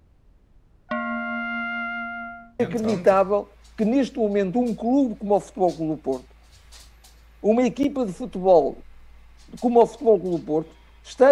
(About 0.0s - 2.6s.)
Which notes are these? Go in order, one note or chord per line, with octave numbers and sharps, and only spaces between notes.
A#3 F5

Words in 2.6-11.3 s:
inacreditável que neste momento um clube como o Futebol Clube Porto, uma equipa de futebol como o Futebol Clube Porto, está